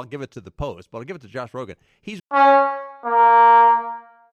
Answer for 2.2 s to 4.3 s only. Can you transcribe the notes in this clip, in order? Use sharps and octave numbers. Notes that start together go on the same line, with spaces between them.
C#4
A#3